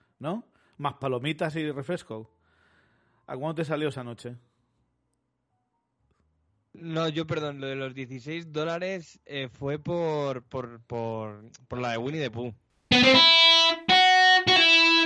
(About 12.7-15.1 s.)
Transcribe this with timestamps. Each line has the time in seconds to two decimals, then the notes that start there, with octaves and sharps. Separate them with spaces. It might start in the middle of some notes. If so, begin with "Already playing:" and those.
12.92 B3
13.03 C4
13.15 E4
13.90 F#4
14.47 F#4
14.56 E4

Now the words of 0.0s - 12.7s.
¿no? Más palomitas y refresco. ¿A cuánto te salió esa noche? No, yo perdón, lo de los 16 dólares eh, fue por, por, por, por la de Winnie the Pooh.